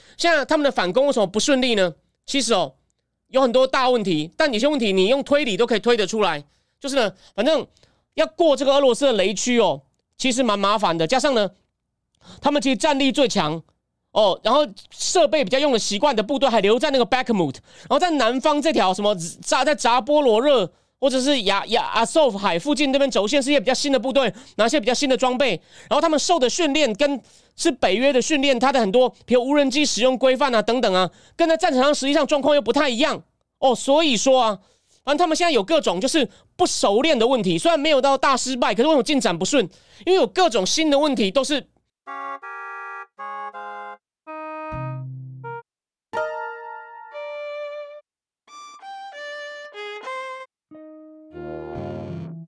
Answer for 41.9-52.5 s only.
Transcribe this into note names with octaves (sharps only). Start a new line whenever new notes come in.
C#4 G4 C#5 F5
G4 A#4 G#5
G#3 G#4 C#5
G#3 C5 F5
D#4
C3 E3
A#4
A#4 D#5 A5 A#5 F6
D5
D6
G5
D5
G#4
C5
D#4 D#5
D#2 F4
G2 C#3
E3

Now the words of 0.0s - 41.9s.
现在他们的反攻为什么不顺利呢？其实哦，有很多大问题，但有些问题你用推理都可以推得出来。就是呢，反正要过这个俄罗斯的雷区哦。其实蛮麻烦的，加上呢，他们其实战力最强 哦，然后设备比较用的习惯的部队还留在那个 Bakhmut，然后在南方这条什么扎在扎波罗热或者是亚亚阿索夫海附近那边轴线是一些比较新的部队，拿一些比较新的装备，然后他们受的训练跟是北约的训练，它的很多比如无人机使用规范啊等等啊，跟在战场上实际上状况又不太一样哦，所以说啊。反正他们现在有各种就是不熟练的问题，虽然没有到大失败，可是为什么进展不顺？因为有各种新的问题，都是